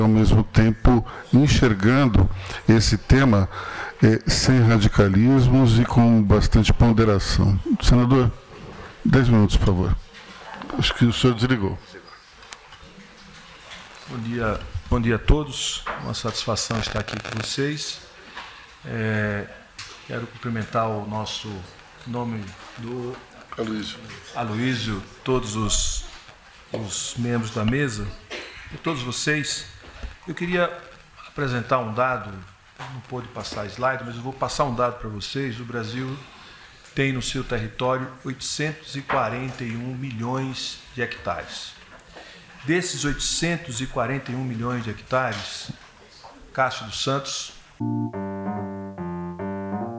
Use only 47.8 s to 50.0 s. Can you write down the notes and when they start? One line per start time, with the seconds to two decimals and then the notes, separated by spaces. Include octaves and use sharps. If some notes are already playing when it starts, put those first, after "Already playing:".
Already playing: A#2 A#3 D4
48.13 G2
48.46 G#2
48.56 G2
48.98 F2
49.39 G2
49.72 G#2
49.81 A#2